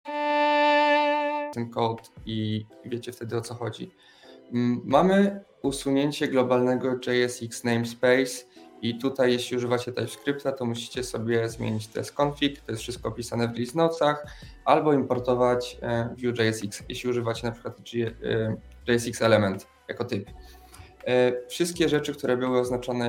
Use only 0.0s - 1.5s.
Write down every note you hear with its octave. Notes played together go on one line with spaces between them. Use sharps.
D4